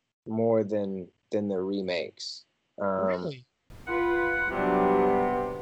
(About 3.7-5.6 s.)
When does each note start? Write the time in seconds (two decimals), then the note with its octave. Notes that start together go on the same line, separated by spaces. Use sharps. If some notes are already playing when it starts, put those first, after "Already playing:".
3.87 F4 B4 F#5
4.51 C3 F#3 G3 B3 D4